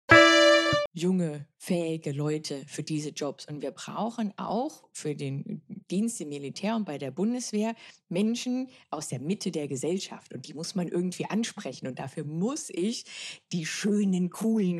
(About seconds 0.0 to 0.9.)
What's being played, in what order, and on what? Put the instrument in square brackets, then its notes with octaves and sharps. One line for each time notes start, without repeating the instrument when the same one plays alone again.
[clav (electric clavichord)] E4 [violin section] D5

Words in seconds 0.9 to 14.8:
junge, fähige Leute für diese Jobs. Und wir brauchen auch für den Dienst im Militär und bei der Bundeswehr Menschen aus der Mitte der Gesellschaft. Und die muss man irgendwie ansprechen. Und dafür muss ich die schönen, coolen,